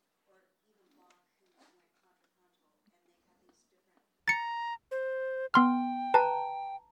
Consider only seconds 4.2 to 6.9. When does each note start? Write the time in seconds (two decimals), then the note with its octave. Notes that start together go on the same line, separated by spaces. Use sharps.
4.28 A#5 A6 C#7
4.91 C5
5.54 B3 G5 C6 F6
6.14 B4 A5 A#5